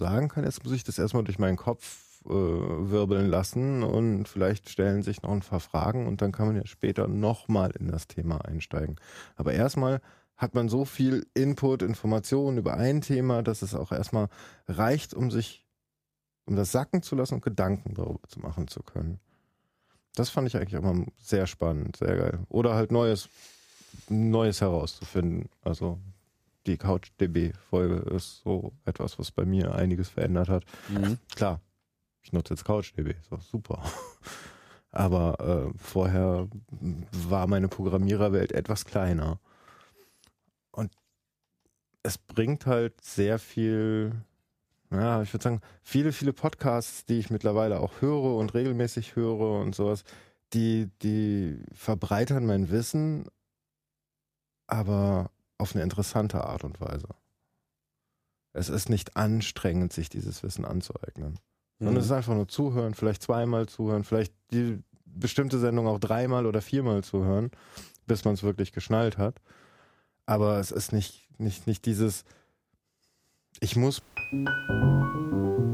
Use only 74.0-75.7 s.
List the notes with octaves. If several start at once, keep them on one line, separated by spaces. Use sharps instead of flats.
D#7
C#3
F#6
A1
F#1
C#6
D#3
G2
G4
A#2